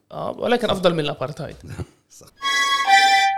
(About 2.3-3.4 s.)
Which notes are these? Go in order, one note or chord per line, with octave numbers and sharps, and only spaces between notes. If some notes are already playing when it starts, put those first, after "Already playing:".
C#6 G#6 B6
G5 A6 B6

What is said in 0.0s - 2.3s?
آه ولكن أفضل من الأبارتهايد. صح.